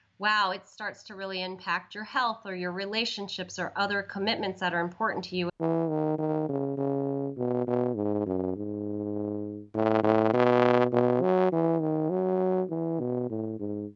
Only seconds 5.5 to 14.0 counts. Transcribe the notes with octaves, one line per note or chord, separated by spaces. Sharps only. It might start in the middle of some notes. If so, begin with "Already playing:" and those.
E3
D#3
D#3
C#3
C#3
B2
B2
G#2
F#2
G#2
A2
A2
B2
B2
F#3
E3
D#3
F#3
E3
B2
A2
G#2